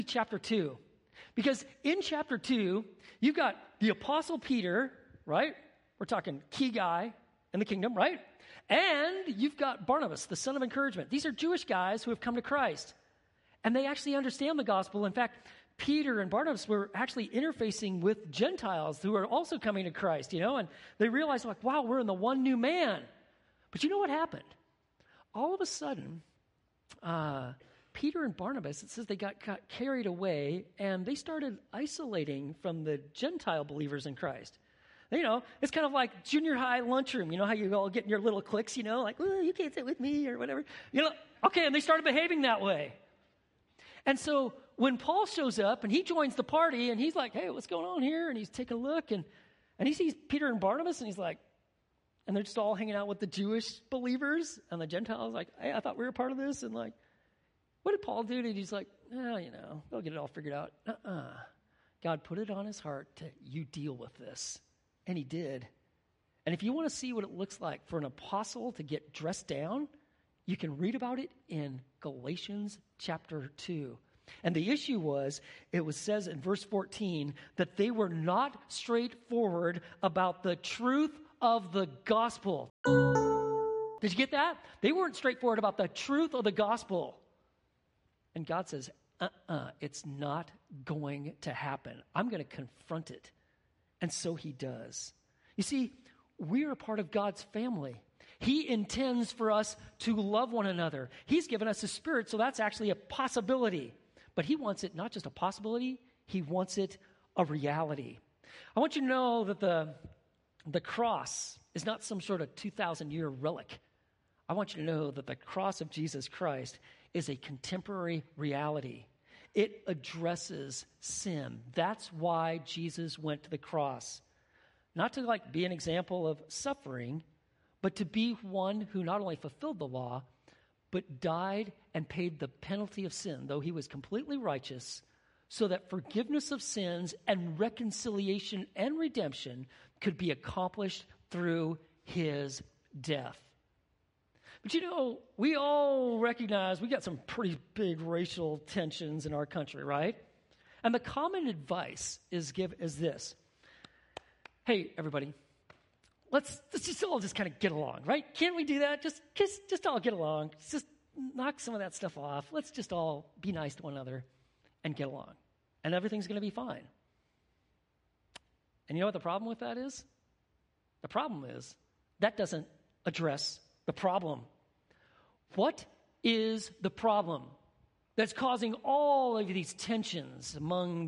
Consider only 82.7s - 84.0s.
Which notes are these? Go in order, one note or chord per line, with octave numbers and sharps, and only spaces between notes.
C#2 C#4 B4 F#6
A4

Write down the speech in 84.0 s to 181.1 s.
Did you get that? They weren't straightforward about the truth of the gospel. And God says, uh uh-uh, uh it's not going to happen. I'm going to confront it. And so he does. You see, we're a part of God's family. He intends for us to love one another. He's given us a spirit, so that's actually a possibility. But He wants it not just a possibility, He wants it a reality. I want you to know that the, the cross is not some sort of 2,000 year relic. I want you to know that the cross of Jesus Christ is a contemporary reality. It addresses sin. That's why Jesus went to the cross. Not to like be an example of suffering, but to be one who not only fulfilled the law, but died and paid the penalty of sin, though he was completely righteous, so that forgiveness of sins and reconciliation and redemption could be accomplished through his death. But you know, we all recognize we got some pretty big racial tensions in our country, right? And the common advice is give is this. Hey, everybody, let's, let's just all just kind of get along, right? Can't we do that? Just, just, just all get along. Just knock some of that stuff off. Let's just all be nice to one another and get along. And everything's going to be fine. And you know what the problem with that is? The problem is that doesn't address the problem. What is the problem that's causing all of these tensions among